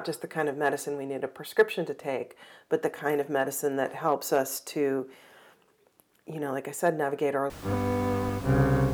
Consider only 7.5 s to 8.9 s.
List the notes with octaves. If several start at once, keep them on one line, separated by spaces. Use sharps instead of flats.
G2 B3
C2 C#3